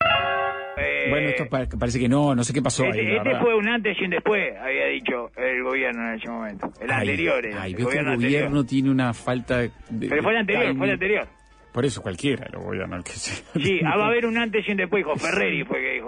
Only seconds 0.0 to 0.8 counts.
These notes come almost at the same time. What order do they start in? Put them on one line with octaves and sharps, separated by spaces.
E5 F5 G#5 C#5 G4